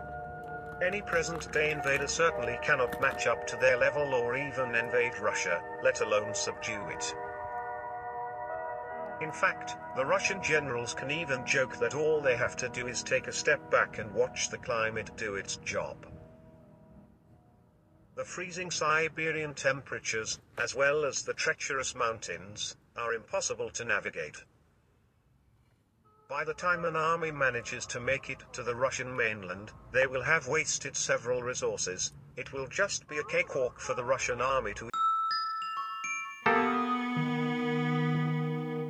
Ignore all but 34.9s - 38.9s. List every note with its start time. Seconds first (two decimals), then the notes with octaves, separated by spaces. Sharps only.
34.94 E6
35.31 A6
35.62 F7
35.77 C#6
36.04 D7
36.46 A#3 B3 G4 A4 D#6
37.16 D#3